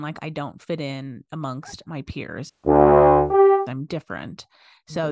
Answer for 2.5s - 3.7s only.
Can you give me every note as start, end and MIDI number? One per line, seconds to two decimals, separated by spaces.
2.66 3.24 38
3.31 3.56 67